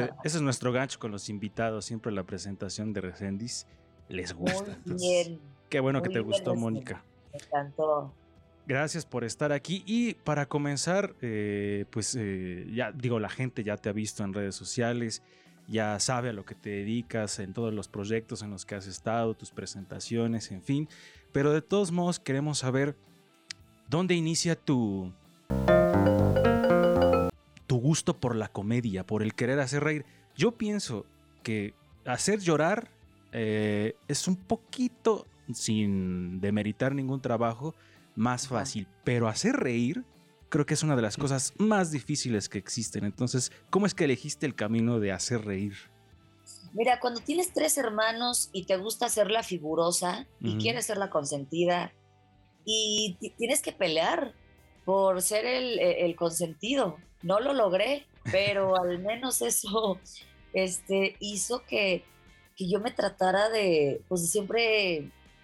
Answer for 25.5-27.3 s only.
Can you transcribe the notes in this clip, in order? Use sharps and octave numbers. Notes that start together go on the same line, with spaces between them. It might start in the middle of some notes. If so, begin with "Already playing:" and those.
Already playing: C2
F3 D#5
G2
C5
G1
C5
A#3 A#4
C5
F3
C5
F2
C5
A#4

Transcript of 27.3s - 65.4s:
tu gusto por la comedia, por el querer hacer reír. Yo pienso que hacer llorar eh, es un poquito sin demeritar ningún trabajo, más fácil. Pero hacer reír, creo que es una de las cosas más difíciles que existen. Entonces, ¿cómo es que elegiste el camino de hacer reír? Mira, cuando tienes tres hermanos y te gusta ser la figurosa y quieres ser la consentida y ti- tienes que pelear por ser el, el consentido. No lo logré, pero al menos eso este, hizo que, que yo me tratara de, pues siempre,